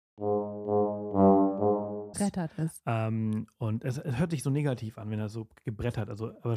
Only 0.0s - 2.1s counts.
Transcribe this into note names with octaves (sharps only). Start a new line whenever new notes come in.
G#2
G#2
G2
G#2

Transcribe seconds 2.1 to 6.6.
gebrettert ist. Ähm, und es, es hört sich so negativ an, wenn er so gebrettert, also aber